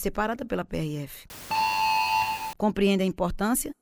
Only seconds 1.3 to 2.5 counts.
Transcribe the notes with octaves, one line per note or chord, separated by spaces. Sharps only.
G5 A5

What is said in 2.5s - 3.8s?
Compreende a importância?